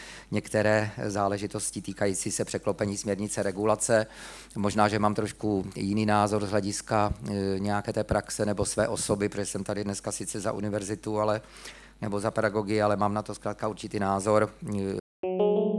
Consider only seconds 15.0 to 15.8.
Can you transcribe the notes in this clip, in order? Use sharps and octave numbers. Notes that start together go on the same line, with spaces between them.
F#3
G#3
A3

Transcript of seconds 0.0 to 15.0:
některé záležitosti týkající se překlopení směrnice regulace. Možná, že mám trošku jiný názor z hlediska e, nějaké té praxe nebo své osoby, protože jsem tady dneska sice za univerzitu, ale nebo za pedagogy, ale mám na to zkrátka určitý názor.